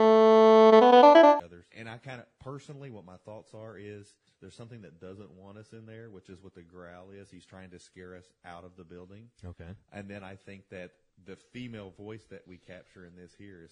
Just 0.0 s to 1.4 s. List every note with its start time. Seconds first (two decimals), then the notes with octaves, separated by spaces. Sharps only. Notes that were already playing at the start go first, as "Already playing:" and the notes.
Already playing: A3
0.72 A3
0.81 B3
0.92 B3
1.03 D4
1.15 E4
1.23 D4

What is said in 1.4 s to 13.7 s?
others. And I kind of personally, what my thoughts are is there's something that doesn't want us in there, which is what the growl is. He's trying to scare us out of the building. Okay. And then I think that the female voice that we capture in this here is